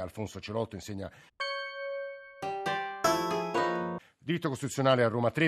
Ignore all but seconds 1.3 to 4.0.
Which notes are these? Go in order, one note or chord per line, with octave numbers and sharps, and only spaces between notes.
C#5 G6 C#7
G3
G4 C5 D5
F3 A3 E4
G#4
F3 A#3 D#4 B4 C#5